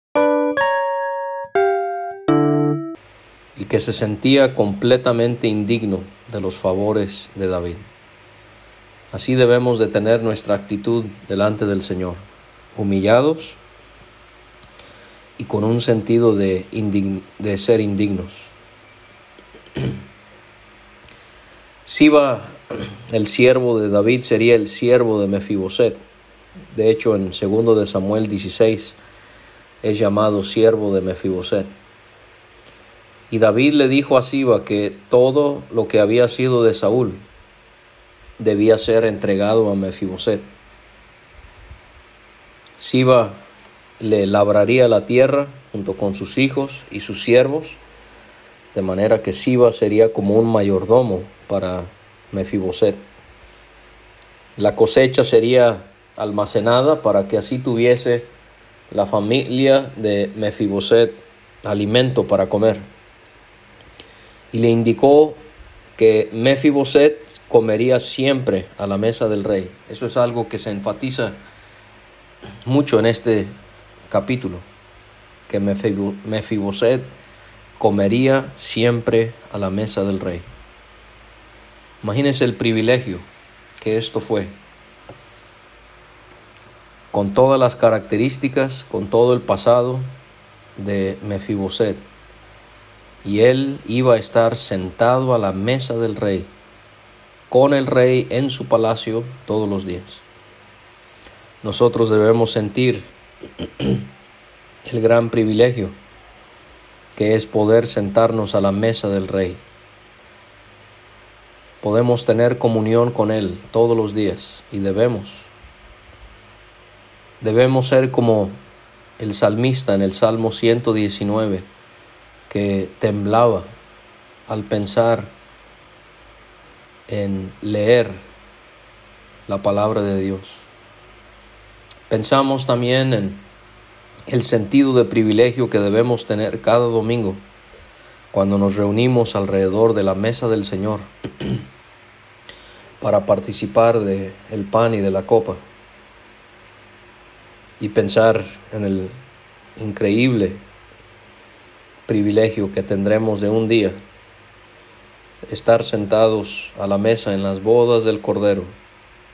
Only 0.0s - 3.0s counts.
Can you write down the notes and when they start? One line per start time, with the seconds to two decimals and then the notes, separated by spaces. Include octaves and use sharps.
0.15 D4 B4 D5
0.57 C#5 A#5 G#6
1.55 G4 F5
2.28 D3 E4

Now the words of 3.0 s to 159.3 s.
y que se sentía completamente indigno de los favores de David. Así debemos de tener nuestra actitud delante del Señor, humillados y con un sentido de, ser indignos. Siba, el siervo de David, sería el siervo de Mefiboset. De hecho, en 2 de Samuel 16 es llamado siervo de Mefiboset. Y David le dijo a Siba que todo lo que había sido de Saúl debía ser entregado a Mefiboset. Siba le labraría la tierra junto con sus hijos y sus siervos, de manera que Siba sería como un mayordomo para Mefiboset. La cosecha sería almacenada para que así tuviese la familia de Mefiboset alimento para comer. Y le indicó que Mefiboset comería siempre a la mesa del rey. Eso es algo que se enfatiza mucho en este capítulo, que Mefiboset comería siempre a la mesa del rey. Imagínense el privilegio que esto fue con todas las características, con todo el pasado de Mefiboset. Y él iba a estar sentado a la mesa del rey, con el rey en su palacio todos los días. Nosotros debemos sentir el gran privilegio que es poder sentarnos a la mesa del rey. Podemos tener comunión con Él todos los días y debemos Debemos ser como el salmista en el Salmo 119, que temblaba al pensar en leer la palabra de Dios. Pensamos también en el sentido de privilegio que debemos tener cada domingo cuando nos reunimos alrededor de la mesa del Señor para participar de el pan y de la copa y pensar en el increíble privilegio que tendremos de un día estar sentados a la mesa en las bodas del Cordero